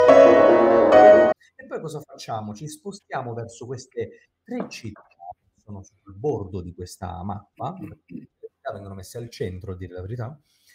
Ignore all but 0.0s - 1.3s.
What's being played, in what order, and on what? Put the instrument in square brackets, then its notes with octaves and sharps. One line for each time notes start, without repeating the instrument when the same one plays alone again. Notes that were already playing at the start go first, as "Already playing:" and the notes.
Already playing: [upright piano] B4 D#5
C#5 E5
[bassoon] A#2
G#2
A#2
A#2
A#2
G#2
[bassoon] G#2 [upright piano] D#5 F#5
[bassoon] G#2
A#2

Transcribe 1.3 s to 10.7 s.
E poi cosa facciamo? Ci spostiamo verso queste tre città che sono sul bordo di questa mappa, vengono messe al centro, a dire la verità,